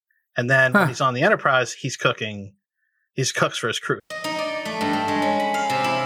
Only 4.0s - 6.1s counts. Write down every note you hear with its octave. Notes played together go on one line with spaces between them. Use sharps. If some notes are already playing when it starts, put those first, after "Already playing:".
D#5
D#4
D5
A3
G2
A3
G#3
C#4
B5
F5
C3
E4